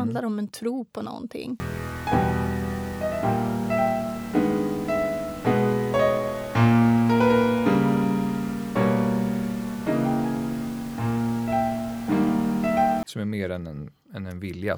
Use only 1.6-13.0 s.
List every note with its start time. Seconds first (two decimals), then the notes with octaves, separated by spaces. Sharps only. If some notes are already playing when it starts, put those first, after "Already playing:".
Already playing: E2 B2 G#3
2.07 G#5
2.12 E2 B2 G3 B3 G5
3.01 D#5
3.12 E5
3.23 A#2 G3 A#3 G5
3.70 E5
3.78 G5
4.33 G2 D#3 G#3 B3
4.88 E5
5.45 B2 G#3 B3
5.94 C#5
5.99 D#5
6.55 A#2 A#3
7.10 A#4
7.20 B4
7.30 A#4
7.66 C#3 G3 A#3
8.75 B2 G3 A#3 C#5
9.86 C#3 E3 A#3 D#5
10.05 G5
10.24 G#5
10.98 A#2 A#3
11.48 E5
11.52 G5
12.08 G#2 D#3 G3 A#3
12.64 E5
12.77 G5